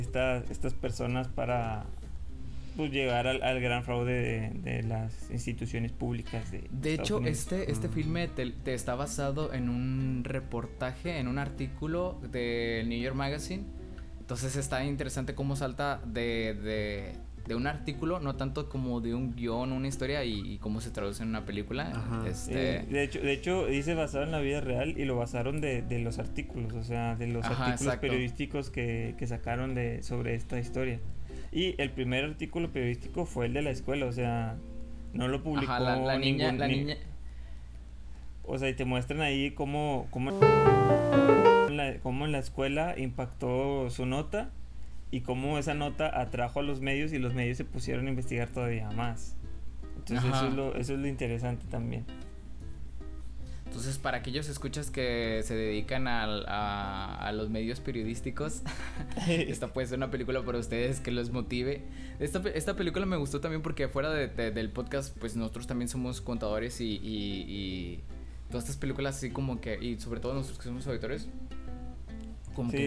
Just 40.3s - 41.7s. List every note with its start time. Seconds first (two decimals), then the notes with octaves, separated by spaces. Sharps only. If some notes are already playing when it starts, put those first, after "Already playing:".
Already playing: G3
40.41 C#2 A4
40.65 A#1 G4
40.89 A#2 D4
41.12 A1 C#4
41.29 A4
41.37 G3
41.45 A#4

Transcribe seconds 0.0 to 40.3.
esta- estas personas para pues, llegar al, al gran fraude de, de las instituciones públicas de De hecho, Unidos. este, este Mm. filme te, te está basado en un reportaje, en un artículo del New York Magazine. Entonces está interesante cómo salta de, de, de un artículo, no tanto como de un guion, una historia y, y cómo se traduce en una película. Ajá. Este, Eh, de, hecho, de hecho, dice basado en la vida real y lo basaron de, de los artículos, o sea, de los Ajá, artículos exacto. periodísticos que, que sacaron de, sobre esta historia. Y el primer artículo periodístico fue el de la escuela, o sea, no lo publicó ajá, la, la niña, ningún- la ni- niña, O sea, y te muestran ahí cómo, cómo,